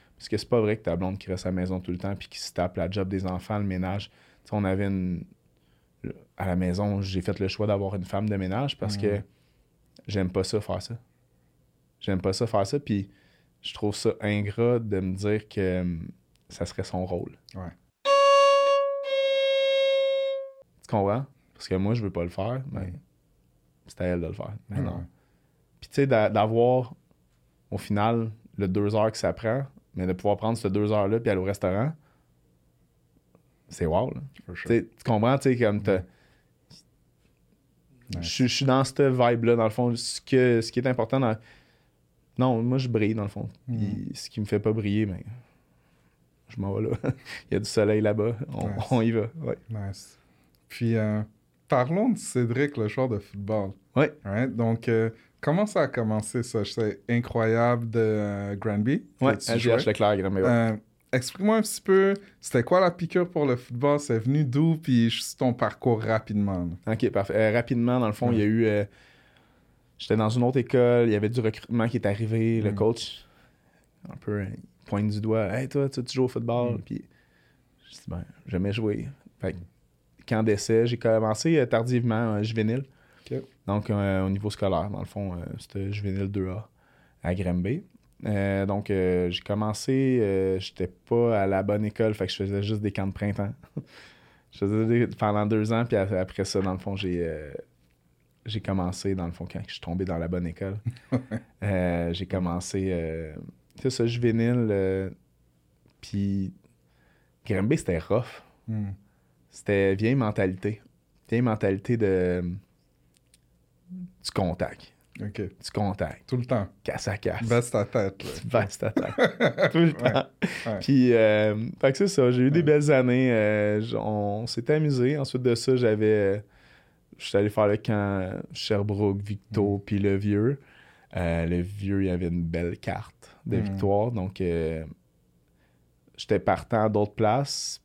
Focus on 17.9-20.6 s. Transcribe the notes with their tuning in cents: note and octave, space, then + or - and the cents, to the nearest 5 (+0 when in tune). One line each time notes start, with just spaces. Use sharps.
C#5 +10
C#5 -40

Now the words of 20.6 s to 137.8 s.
Tu comprends? Parce que moi, je veux pas le faire, mais c'est à elle de le faire. Mais non. Puis tu sais, d'a- d'avoir au final le deux heures que ça prend, mais de pouvoir prendre ces deux heures-là puis aller au restaurant, c'est wow. Là. Sure. Tu comprends? Tu sais, comme je, suis- je suis dans cette vibe-là, dans le fond. Ce, que, ce qui est important dans. Non, moi, je brille, dans le fond. Mm. Puis ce qui me fait pas briller, mais je m'en vais là. Il y a du soleil là-bas. On, Nice. on y va. Ouais. Nice. Puis, euh, parlons de Cédric, le joueur de football. Right? Donc, euh, comment ça a commencé, ça? C'est incroyable de euh, Granby? que Ouais, tu à jouais. GH Leclerc, mais ouais. Euh, Explique-moi un petit peu, c'était quoi la piqûre pour le football? C'est venu d'où? Puis, juste ton parcours rapidement. là. Ok, parfait. Euh, rapidement, dans le fond, il y a eu. euh, J'étais dans une autre école, il y avait du recrutement qui est arrivé. Le Mm. coach, un peu, euh, il pointe du doigt Hey, toi, tu, tu joues au football? Mm. Puis, je dis Ben, jamais joué. Fait que, camp d'essai. J'ai commencé euh, tardivement, euh, juvénile. Donc, euh, au niveau scolaire, dans le fond, euh, c'était juvénile 2A à Granby. Euh, donc, euh, j'ai commencé, euh, j'étais pas à la bonne école, fait que je faisais juste des camps de printemps. je faisais des- pendant deux ans, puis après ça, dans le fond, j'ai j'ai commencé, dans le fond, quand je suis tombé dans la bonne école. J'ai commencé, c'est ça, juvénile, puis Granby, c'était rough. Hmm. C'était vieille mentalité. Vieille mentalité de du contact. Ok. Du contact. Tout le temps. Casse à casse. Baisse ta tête. là. Baisse ta tête. Tout le temps. ouais. Puis, euh, fait que c'est ça. J'ai eu des belles années. euh, on s'était amusé. Ensuite de ça, j'avais. euh, J'étais allé faire le camp Sherbrooke, Victo, puis le vieux. Euh, le vieux, il y avait une belle carte de Mm. victoire. Donc, j'étais partant à d'autres places.